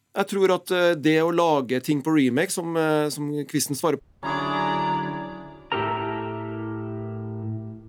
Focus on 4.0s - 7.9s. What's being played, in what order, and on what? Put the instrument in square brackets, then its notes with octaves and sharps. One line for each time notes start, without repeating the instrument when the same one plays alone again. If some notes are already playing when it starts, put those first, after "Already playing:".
[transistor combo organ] D3 F#3 [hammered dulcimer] C#4 E4 G#4 [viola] D4 D5 [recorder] A#5
[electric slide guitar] A2 E4 G4 A4 A#4 A#5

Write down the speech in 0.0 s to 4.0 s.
Jeg tror at eh, det å lage ting på remake, som, eh, som Kvisten svarer